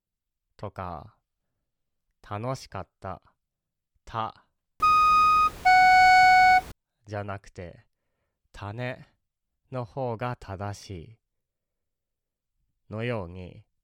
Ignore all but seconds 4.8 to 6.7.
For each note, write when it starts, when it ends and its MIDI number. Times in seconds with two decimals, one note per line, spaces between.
4.83 5.47 87
5.66 6.57 78